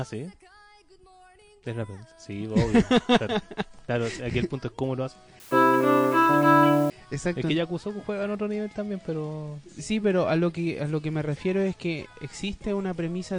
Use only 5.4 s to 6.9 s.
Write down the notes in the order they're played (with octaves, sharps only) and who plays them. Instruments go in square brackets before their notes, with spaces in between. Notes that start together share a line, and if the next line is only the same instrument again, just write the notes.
[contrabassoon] C3 [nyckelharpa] E4
[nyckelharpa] D4
E4
[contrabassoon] D3
[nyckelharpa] E4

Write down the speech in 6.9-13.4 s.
Exacto. Es que Yakusoku juega en otro nivel también, pero. Sí, pero a lo que a lo que me refiero es que existe una premisa